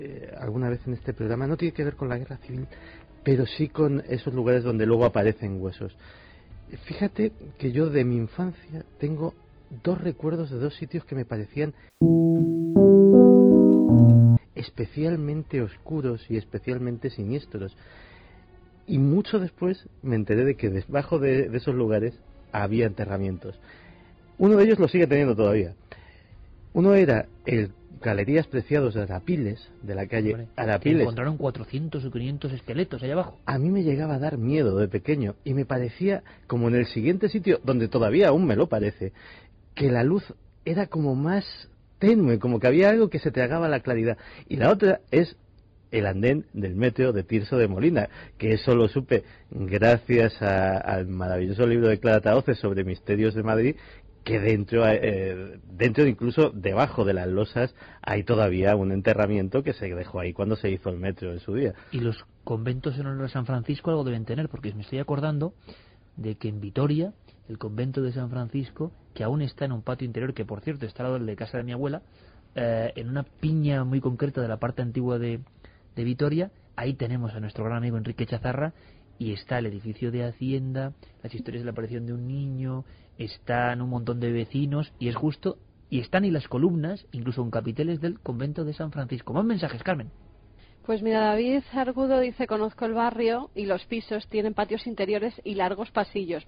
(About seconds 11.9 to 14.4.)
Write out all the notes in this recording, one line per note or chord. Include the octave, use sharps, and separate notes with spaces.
E3
E3
G3
B3
D#4
A#2